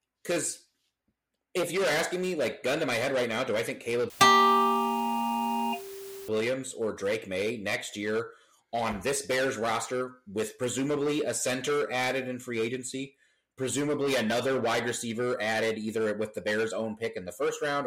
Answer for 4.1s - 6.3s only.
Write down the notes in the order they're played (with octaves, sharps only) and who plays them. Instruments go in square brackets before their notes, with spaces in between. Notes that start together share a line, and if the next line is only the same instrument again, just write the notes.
[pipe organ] A#3 G#5 A#5 [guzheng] G4